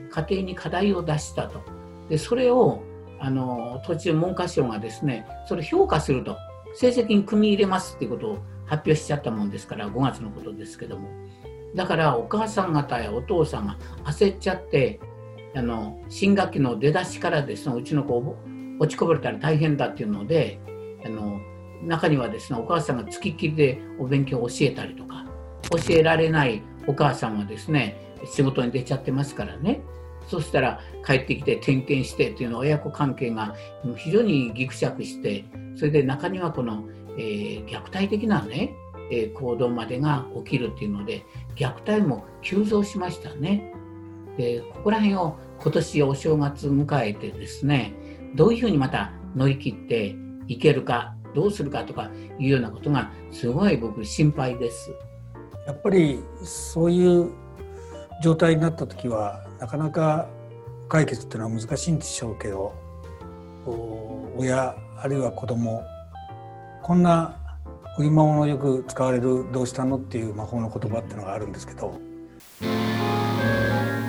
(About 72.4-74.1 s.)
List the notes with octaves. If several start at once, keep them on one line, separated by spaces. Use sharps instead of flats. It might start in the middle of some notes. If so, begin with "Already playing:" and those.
A2 A3 C4 F4
G#4
C2 A#2 G3 C5 C#5
A#3 C#4